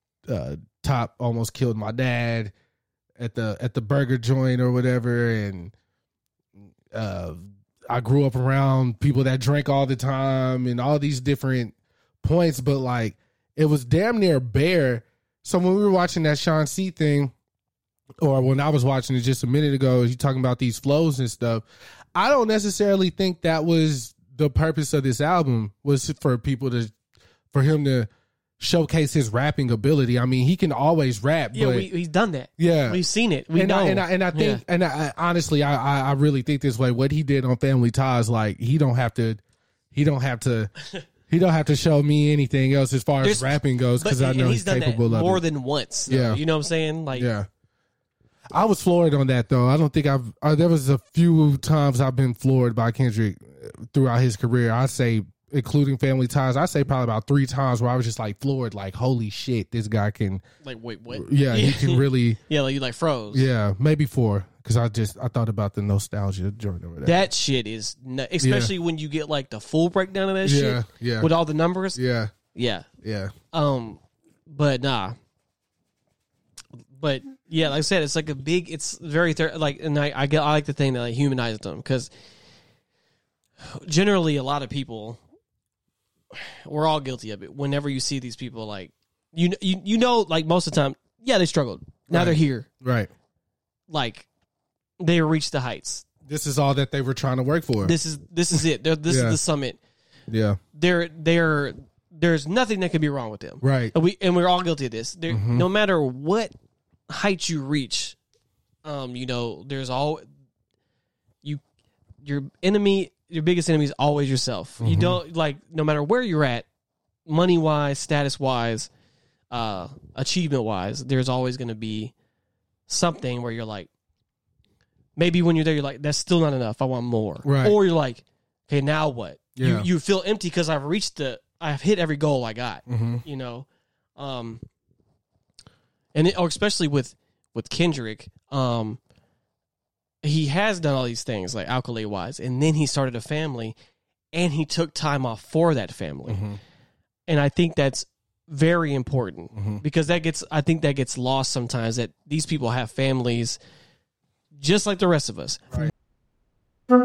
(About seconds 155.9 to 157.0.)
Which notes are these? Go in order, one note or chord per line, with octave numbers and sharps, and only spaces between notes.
B3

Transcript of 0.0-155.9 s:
uh top almost killed my dad at the at the burger joint or whatever and uh I grew up around people that drank all the time and all these different points but like it was damn near bare so when we were watching that Shawn Cee thing or when I was watching it just a minute ago, you talking about these flows and stuff. I don't necessarily think that was the purpose of this album was for people to for him to showcase his rapping ability. I mean, he can always rap, Yeah, but we, he's done that. Yeah. We've seen it. We and know. I, and I and I think Yeah. and I, honestly I, I I really think this way. What he did on Family Ties, like he don't have to, he don't have to, he don't have to show me anything else as far as rapping goes But- because I know he's he's, done that capable of more it. than once. though. Yeah. You know what I'm saying? Like, Yeah. I was floored on that though. I don't think I've. Uh, there was a few times I've been floored by Kendrick uh, throughout his career. I'd say, including Family Ties, I'd say probably about three times where I was just like floored, like holy shit, this guy can. like wait, what? Yeah, he can really. yeah, like you like froze. Yeah, maybe four because I just I thought about the nostalgia joint over there. That shit is, nu- especially when you get like the full breakdown of that Yeah, shit. yeah. With all the numbers. yeah, Yeah. yeah, Um, but nah. But yeah, like I said, it's like a big. It's very ther- like, and I I get I like the thing that like humanized them because generally a lot of people we're all guilty of it. Whenever you see these people, like you you you know, like most of the time, yeah, they struggled. Now Right. they're here, right. like they reached the heights. This is all that they were trying to work for. This is this is it. They're, this Yeah. is the summit. yeah, They're they're there's nothing that can be wrong with them. right. And we and we're all guilty of this. There, Mm-hmm. no matter what height you reach, um, you know, there's all you your enemy, your biggest enemy is always yourself. Mm-hmm. You don't like no matter where you're at, money wise, status wise, uh, achievement wise. There's always going to be something where you're like, maybe when you're there, you're like, that's still not enough. I want more. Right. Or you're like, okay, now what? Yeah. You you feel empty because I've reached the, I've hit every goal I got hmm you know um and it, or especially with with kendrick um he has done all these things like alkali wise and then he started a family and he took time off for that family Mhm. and i think that's very important Mhm. because that gets i think that gets lost sometimes that these people have families just like the rest of us Right.